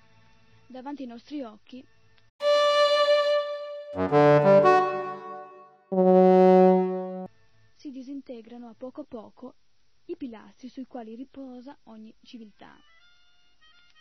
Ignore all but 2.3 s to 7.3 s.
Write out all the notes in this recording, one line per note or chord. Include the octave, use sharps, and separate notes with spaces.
D5
F#2
D3
G3
F#4
F#3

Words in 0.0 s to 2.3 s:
Davanti ai nostri occhi